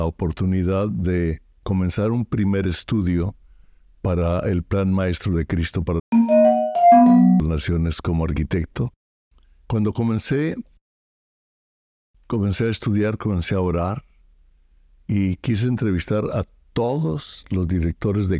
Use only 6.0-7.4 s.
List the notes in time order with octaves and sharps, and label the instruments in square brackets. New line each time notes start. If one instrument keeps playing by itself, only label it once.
[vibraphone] A#3
D#5
F#5
F5
B3
F#3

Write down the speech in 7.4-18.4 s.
las Naciones como arquitecto. Cuando comencé, comencé a estudiar, comencé a orar y quise entrevistar a todos los directores de